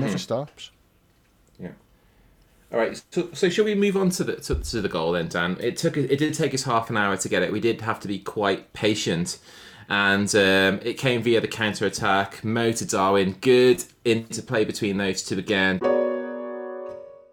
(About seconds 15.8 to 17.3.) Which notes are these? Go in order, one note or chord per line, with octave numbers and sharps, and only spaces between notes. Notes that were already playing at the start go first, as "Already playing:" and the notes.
B3 F#4 G#4 A#4 C#5 D5